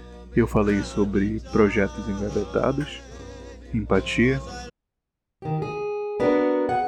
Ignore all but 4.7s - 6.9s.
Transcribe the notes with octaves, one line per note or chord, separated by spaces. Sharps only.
D#3 G4
G#4
B3 D4 F#4 A#4
G#4 F#5